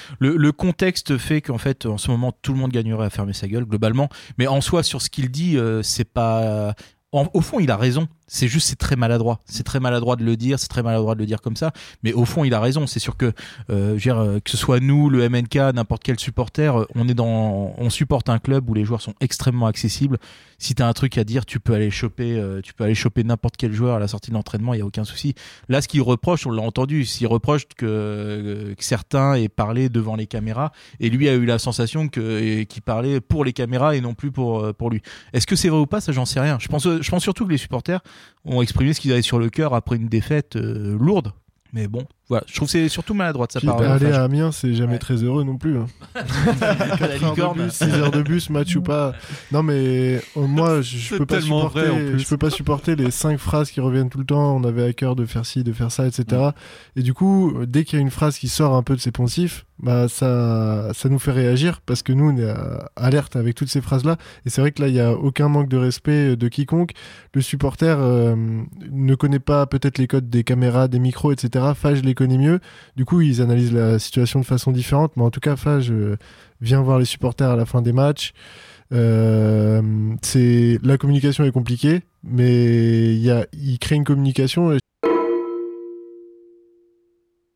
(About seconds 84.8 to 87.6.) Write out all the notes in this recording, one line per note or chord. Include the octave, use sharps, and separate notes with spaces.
F4 A#4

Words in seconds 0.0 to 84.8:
le, le contexte fait qu'en fait, en ce moment, tout le monde gagnerait à fermer sa gueule, globalement. Mais en soi, sur ce qu'il dit, euh, c'est pas, en- au fond, il a raison. C'est juste, c'est très maladroit. C'est très maladroit de le dire, c'est très maladroit de le dire comme ça. Mais au fond, il a raison. C'est sûr que, euh, je veux dire, euh, que ce soit nous, le MNK, n'importe quel supporter, euh, on est dans, on supporte un club où les joueurs sont extrêmement accessibles. Si t'as un truc à dire, tu peux aller choper, euh, tu peux aller choper n'importe quel joueur à la sortie de l'entraînement, il y a aucun souci. Là, ce qu'il reproche, on l'a entendu, s'il reproche que, euh, que certains aient parlé devant les caméras, et lui a eu la sensation que qu'il parlait pour les caméras et non plus pour pour lui. Est-ce que c'est vrai ou pas? Ça, j'en sais rien. Je pense, je pense surtout que les supporters ont exprimé ce qu'ils avaient sur le cœur après une défaite euh, lourde. Mais bon, voilà. Je trouve que c'est surtout maladroit de sa part. aller Enfin, à Amiens, c'est jamais très heureux non plus. Hein. La 4 heures de licorne. bus, 6 heures de bus, match ou pas. Non mais euh, moi, je, peux pas tellement supporter. vrai, en plus. Je peux pas supporter les cinq phrases qui reviennent tout le temps. On avait à cœur de faire ci, de faire ça, etc. Et du coup, dès qu'il y a une phrase qui sort un peu de ses poncifs, bah ça, ça nous fait réagir parce que nous, on est euh, alerte avec toutes ces phrases-là. Et c'est vrai que là, il y a aucun manque de respect de quiconque. Le supporter euh, ne connaît pas peut-être les codes des caméras, des micros, etc. Fage les connaît mieux. Du coup, ils analysent la situation de façon différente. Mais en tout cas, Fage vient voir les supporters à la fin des matchs. Euh, c'est la communication est compliquée, mais il y a, il crée une communication et